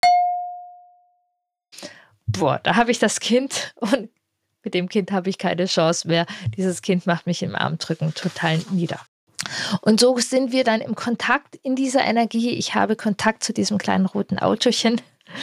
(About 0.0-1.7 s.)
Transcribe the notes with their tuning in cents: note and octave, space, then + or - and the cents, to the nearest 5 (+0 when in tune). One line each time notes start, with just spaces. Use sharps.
F5 +35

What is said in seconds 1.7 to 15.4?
Boah, da habe ich das Kind und mit dem Kind habe ich keine Chance mehr. Dieses Kind macht mich im Armdrücken total nieder. Und so sind wir dann im Kontakt in dieser Energie. Ich habe Kontakt zu diesem kleinen roten Autochen